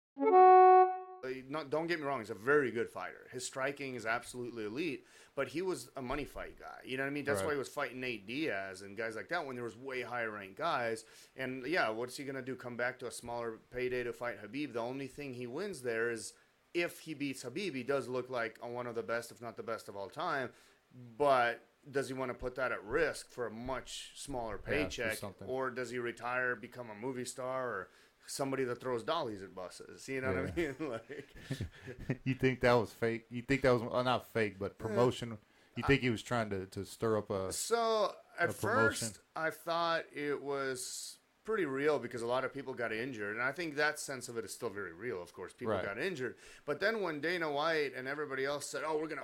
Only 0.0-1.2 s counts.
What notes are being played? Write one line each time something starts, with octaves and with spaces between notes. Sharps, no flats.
C#4
A4
F#4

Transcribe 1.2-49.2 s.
Uh, not, don't get me wrong, he's a very good fighter. His striking is absolutely elite, but he was a money fight guy. You know what I mean? That's Right. why he was fighting Nate Diaz and guys like that when there was way higher ranked guys. And yeah, what's he gonna do? Come back to a smaller payday to fight Habib? The only thing he wins there is if he beats Habib, he does look like one of the best, if not the best of all time. But does he want to put that at risk for a much smaller Yeah, paycheck, something. or does he retire, become a movie star, or somebody that throws dollies at buses? You know what I mean? Like, you think that was fake? You think that was uh, not fake, but promotion? You think he was trying to, to stir up a? So at a first, I thought it was pretty real because a lot of people got injured, and I think that sense of it is still very real. Of course, people Right. got injured, but then when Dana White and everybody else said, "Oh, we're going to